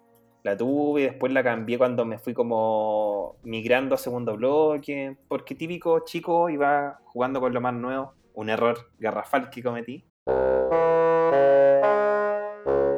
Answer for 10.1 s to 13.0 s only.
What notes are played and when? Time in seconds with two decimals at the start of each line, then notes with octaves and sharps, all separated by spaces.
10.27 C2
10.72 E3
11.31 C#3
11.82 G#3
12.66 C#2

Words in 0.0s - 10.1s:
La tuve después la cambié cuando me fui como migrando a segundo bloque, porque típico chico iba jugando con lo más nuevo, un error garrafal que cometí.